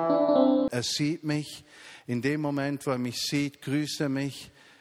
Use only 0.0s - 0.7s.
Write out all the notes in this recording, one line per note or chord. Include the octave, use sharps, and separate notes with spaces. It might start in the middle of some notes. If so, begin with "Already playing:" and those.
Already playing: E3
D4
D4
C4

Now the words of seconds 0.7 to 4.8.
Er sieht mich. In dem Moment, wo er mich sieht, grüßt er mich